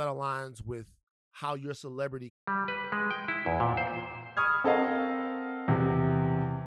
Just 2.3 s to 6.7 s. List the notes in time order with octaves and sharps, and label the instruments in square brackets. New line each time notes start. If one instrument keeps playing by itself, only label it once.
[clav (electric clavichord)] G3
B4
G#3
G5
E4
E2
A#2
C5
[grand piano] B5 C#6 D#6 F6 G#6
C4 A4 A#4 D#5 F5 F#5
E2 C3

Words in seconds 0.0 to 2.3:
that aligns with how your celebrity